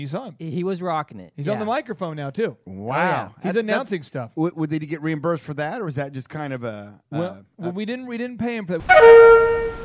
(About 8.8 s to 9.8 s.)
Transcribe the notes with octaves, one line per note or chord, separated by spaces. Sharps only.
F#5
D#5
A#4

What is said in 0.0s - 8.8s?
You saw him. He was rocking it. He's on Yeah. the microphone now, too. Wow, He's That's- announcing that's- stuff. W- would did he get reimbursed for that, or was that just kind of a? Well, uh, well, we didn't we didn't pay him for that.